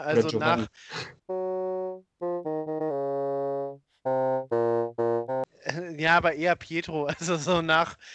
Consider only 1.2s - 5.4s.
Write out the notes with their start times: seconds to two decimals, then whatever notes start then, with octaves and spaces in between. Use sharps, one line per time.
1.29 F#3
2.22 F3
2.45 D#3
2.67 D#3
2.80 D#3
2.90 C#3
4.06 C3
4.52 A#2
4.98 A#2
5.28 C3